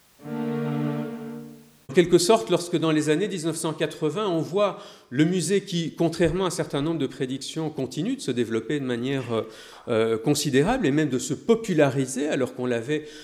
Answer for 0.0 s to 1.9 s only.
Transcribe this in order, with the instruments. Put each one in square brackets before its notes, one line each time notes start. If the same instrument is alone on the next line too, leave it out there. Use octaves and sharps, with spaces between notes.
[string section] D3 A3 A#3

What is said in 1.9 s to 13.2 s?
quelque sorte, lorsque dans les années 1980, on voit le musée qui, contrairement à un certain nombre de prédictions, continue de se développer de manière euh, considérable et même de se populariser alors qu'on l'avait